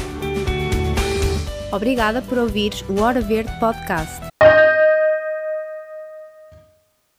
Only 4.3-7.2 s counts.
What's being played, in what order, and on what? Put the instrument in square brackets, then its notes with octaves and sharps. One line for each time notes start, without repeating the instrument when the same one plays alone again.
[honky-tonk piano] D#5 G6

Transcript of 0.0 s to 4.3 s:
Obrigada por ouvires o Hora Verde Podcast.